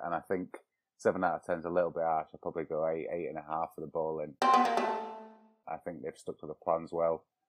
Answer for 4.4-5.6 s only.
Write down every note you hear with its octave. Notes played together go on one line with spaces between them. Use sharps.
C4
B3
A#3
A3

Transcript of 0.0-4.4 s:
And I think seven out of ten is a little bit harsh. I'll probably go eight, eight and a half for the bowling.